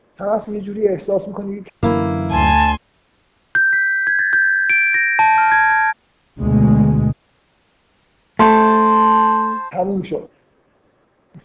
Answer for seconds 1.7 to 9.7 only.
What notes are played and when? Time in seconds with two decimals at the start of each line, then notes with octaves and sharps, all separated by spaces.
1.83 F#2 D3 E3 A#3 E4
2.31 D2 G#5 A5 C6
3.55 G6
3.73 B6
4.07 G#6
4.19 A6
4.33 G6
4.70 D7
4.94 A#6
5.19 A5
5.38 F6
5.52 G#6
5.70 G#6
6.38 D2 B2 G#3
8.39 A3 C5 A5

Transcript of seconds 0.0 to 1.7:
طرف یه جوری احساس می‌کنه که